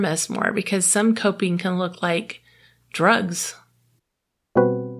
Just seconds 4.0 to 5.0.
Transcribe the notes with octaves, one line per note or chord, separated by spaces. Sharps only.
B2 G3 C4 F#4 B4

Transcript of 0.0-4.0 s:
us more? Because some coping can look like drugs